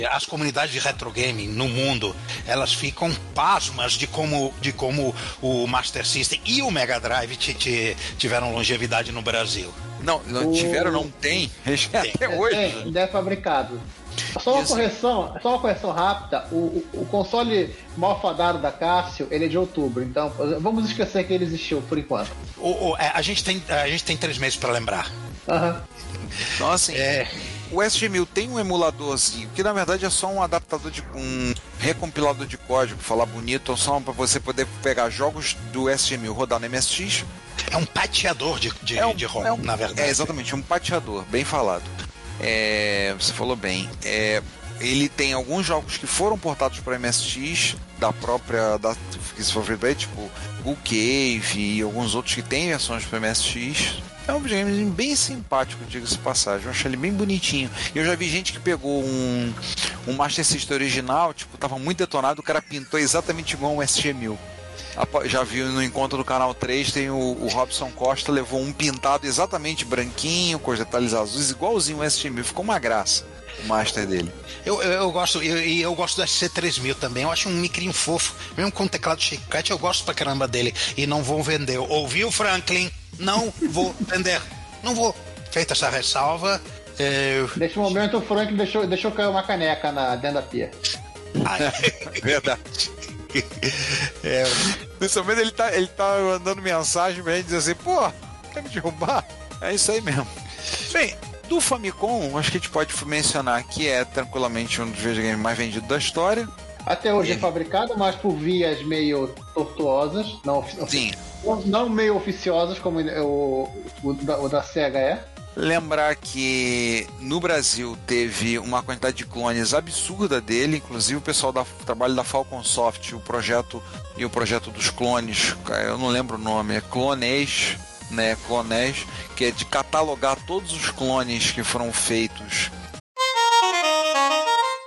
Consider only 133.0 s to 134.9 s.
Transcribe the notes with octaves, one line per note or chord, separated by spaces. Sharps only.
C5
A#4
A#4
F#4
F4
D#4
D#4
C#4
D#4
A#4
A#4
C5